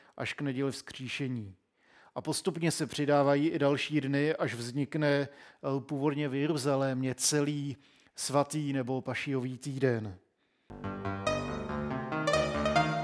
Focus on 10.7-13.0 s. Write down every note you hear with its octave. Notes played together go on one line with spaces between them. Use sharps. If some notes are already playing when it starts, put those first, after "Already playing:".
Already playing: G1
G2
G2
G1 D#5
D2
D2
C3
D#3
D5
D2 D#5
D2
D#5
D#3 F5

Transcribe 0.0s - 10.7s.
až k neděli vzkříšení. A postupně se přidávají i další dny, až vznikne eh, původně v Jeruzalémě celý svatý nebo pašijový týden.